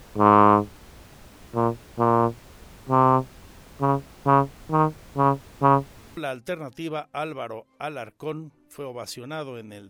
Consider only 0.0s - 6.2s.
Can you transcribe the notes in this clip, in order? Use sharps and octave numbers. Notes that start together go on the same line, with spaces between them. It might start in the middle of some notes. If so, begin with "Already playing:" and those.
G#2
A#2
A#2
C3
C#3
C#3
D#3
C#3
C#3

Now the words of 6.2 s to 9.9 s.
la alternativa, Álvaro Alarcón, fue ovacionado en el